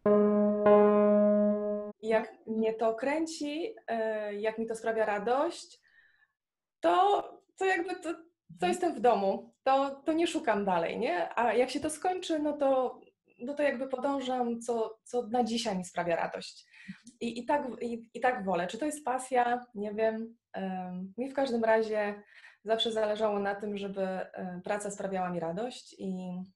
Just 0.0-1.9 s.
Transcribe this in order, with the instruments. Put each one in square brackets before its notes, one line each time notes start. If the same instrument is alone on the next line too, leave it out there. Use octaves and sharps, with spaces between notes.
[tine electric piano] G#3
G#3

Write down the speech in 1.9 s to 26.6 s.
I jak mnie to kręci, e, jak mi to sprawia radość, to, to jakby to, to jestem w domu, to, to nie szukam dalej, nie? A jak się to skończy, no to no to jakby podążam, co, co na dzisiaj mi sprawia radość. I, i, tak, i, i tak wolę. Czy to jest pasja? Nie wiem. Mi w każdym razie zawsze zależało na tym, żeby praca sprawiała mi radość i